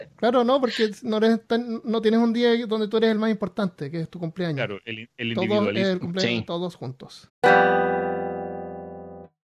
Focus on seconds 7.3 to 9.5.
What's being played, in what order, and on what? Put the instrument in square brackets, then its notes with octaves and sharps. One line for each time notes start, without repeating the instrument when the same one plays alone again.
[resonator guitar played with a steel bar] F2 G3 B3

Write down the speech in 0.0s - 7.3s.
Claro, no, porque no, eres tan- no tienes un día donde tú eres el más importante, que es tu cumpleaños. Claro, el, el Todos individualismo. el cumpleaños Sí. todos juntos.